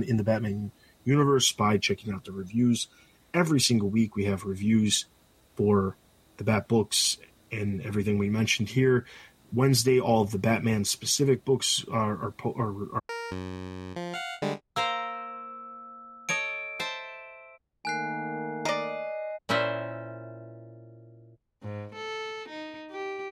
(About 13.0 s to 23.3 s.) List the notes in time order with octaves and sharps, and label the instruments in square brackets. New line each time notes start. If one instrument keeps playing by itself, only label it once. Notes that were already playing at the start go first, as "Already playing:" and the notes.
[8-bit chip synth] A#4
F#2
F3
F5 F#5
D3 G3 G#3
[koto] A#3 A#4 C5 [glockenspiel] E6
[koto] A4 C#5 D#5 [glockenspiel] D7
[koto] C5 E5 A5
[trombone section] D#3 A3 A#3 [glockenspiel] G#5 F#6 C7
[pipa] A#4 D5 [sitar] D#5 [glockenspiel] C7
[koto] A#2 C#4 E4 C5 E5
[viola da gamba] G#2
A4
D#4
G4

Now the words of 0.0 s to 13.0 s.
in the Batman universe by checking out the reviews. Every single week we have reviews for the Bat books and everything we mentioned here. Wednesday, all of the Batman specific books are are, po- are,